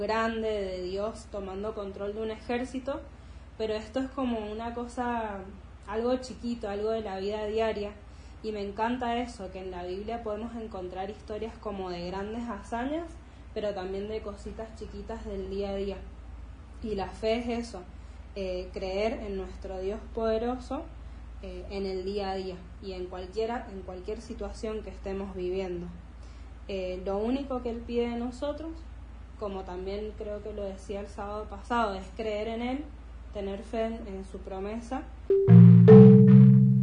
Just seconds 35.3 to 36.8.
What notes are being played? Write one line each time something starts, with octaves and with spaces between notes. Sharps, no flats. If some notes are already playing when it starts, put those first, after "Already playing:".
Already playing: G4
A#2 F3
C3 G3 A4
C3 G3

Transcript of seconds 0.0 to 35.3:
grande, de Dios tomando control de un ejército, pero esto es como una cosa algo chiquito, algo de la vida diaria. Y me encanta eso, que en la Biblia podemos encontrar historias como de grandes hazañas, pero también de cositas chiquitas del día a día. Y la fe es eso, eh, creer en nuestro Dios poderoso eh, en el día a día y en, cualquiera, en cualquier situación que estemos viviendo. Eh, lo único que Él pide de nosotros, como también creo que lo decía el sábado pasado, es creer en Él, tener fe en su promesa